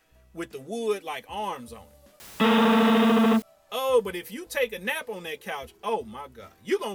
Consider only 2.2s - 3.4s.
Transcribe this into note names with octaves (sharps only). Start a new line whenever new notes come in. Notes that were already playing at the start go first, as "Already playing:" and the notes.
A3 A#3